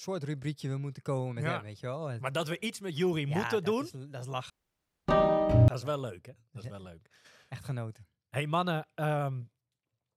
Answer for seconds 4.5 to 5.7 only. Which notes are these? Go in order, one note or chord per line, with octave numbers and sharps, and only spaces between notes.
E3 G3 D#4
F#2 A#2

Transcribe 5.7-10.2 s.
dat is wel leuk, hè? Dat is wel leuk. Echt genoten. hey, mannen. ehm,